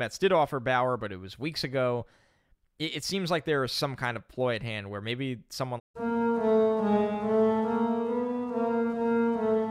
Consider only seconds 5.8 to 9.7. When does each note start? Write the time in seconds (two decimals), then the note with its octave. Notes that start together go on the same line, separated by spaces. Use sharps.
5.98 A#3
6.40 A3
6.83 G#3
7.26 A3
7.68 A#3
8.10 B3
8.53 A#3
8.96 A#3
9.38 A3